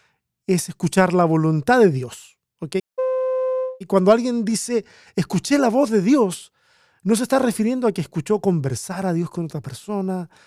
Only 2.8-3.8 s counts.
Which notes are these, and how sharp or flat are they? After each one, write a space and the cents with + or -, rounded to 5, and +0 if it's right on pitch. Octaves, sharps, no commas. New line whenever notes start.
C5 -25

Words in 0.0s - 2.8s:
es escuchar la voluntad de Dios ¿ok?